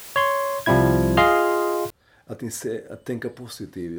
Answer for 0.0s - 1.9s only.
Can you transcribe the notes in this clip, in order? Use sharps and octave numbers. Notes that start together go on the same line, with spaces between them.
C#5 C6
C2 F3 G3 C4 E4 G#6
F4 G#4 D#5 F5 C6 F6